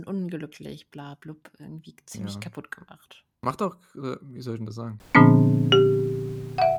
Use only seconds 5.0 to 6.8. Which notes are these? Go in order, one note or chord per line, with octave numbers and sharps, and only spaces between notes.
A#2 D3 F3 B3 C4 D4
G4
E5 F#5